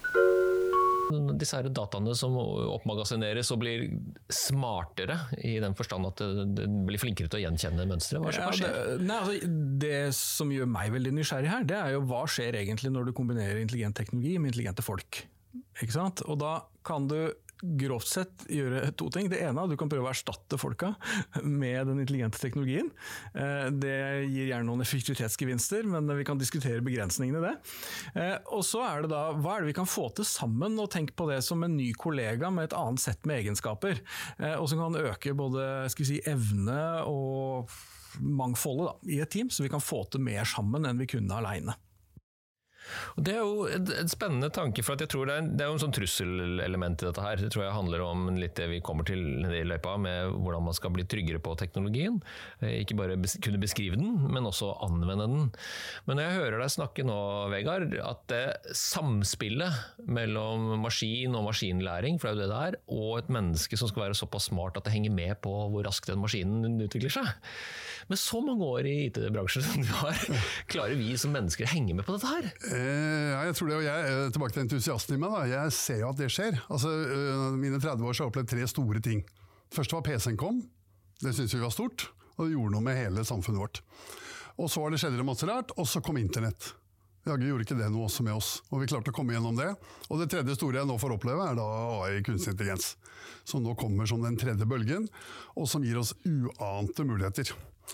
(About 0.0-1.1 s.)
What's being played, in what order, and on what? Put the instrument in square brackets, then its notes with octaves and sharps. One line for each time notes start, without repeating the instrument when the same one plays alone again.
[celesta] F#6
F#4 A#4 C#5 F6
C#6